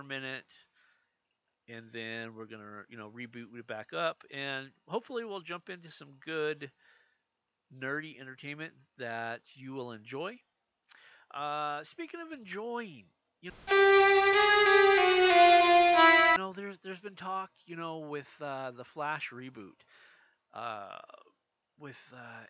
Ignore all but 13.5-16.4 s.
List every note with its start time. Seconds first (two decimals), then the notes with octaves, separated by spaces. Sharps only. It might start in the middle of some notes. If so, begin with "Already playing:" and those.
13.68 G4
14.33 G#4
14.66 G4
14.97 F#4
15.30 F4
15.62 F4
15.96 E4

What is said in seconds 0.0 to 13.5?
a minute and then we're gonna you know reboot it back up. And hopefully we'll jump into some good nerdy entertainment that you will enjoy uh, speaking of enjoying you